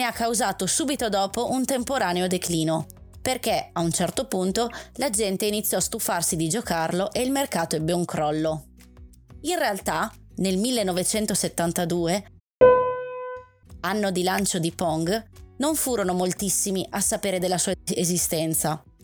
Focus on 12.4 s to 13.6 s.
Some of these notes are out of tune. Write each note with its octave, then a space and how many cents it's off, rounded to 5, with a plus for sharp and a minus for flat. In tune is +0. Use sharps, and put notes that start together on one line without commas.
B4 +30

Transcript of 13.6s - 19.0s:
anno di lancio di Pong, non furono moltissimi a sapere della sua esistenza,